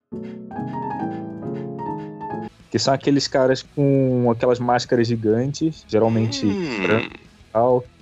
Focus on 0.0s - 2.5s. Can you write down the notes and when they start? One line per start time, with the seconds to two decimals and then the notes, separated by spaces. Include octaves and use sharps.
0.12 B2 F#3 A3
0.51 G5
0.56 C3 D#3 G3 A#3 G#5
0.73 A#5
0.82 A5
0.90 G#5
0.99 A2 E3 G3 G5
1.42 C#3 F3 A3
1.79 A#5
1.86 D#3 G#3 A5
2.21 A5
2.30 A2 F3 A3 G#5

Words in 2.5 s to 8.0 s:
Que são aqueles caras com aquelas máscaras gigantes, geralmente Hum, branco e tal.